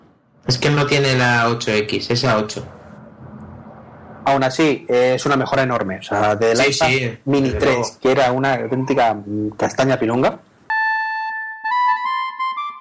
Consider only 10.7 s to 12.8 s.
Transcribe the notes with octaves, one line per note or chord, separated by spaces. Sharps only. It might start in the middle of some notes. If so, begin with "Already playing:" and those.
Already playing: A5
A5
B5
A5
B5
C6
C6
D6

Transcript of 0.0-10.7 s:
Es que no tiene la 8X, es la 8. Aún así, eh, es una mejora enorme. O sea, del Sí, iPad sí, Mini desde 3, luego. que era una auténtica castaña pilonga,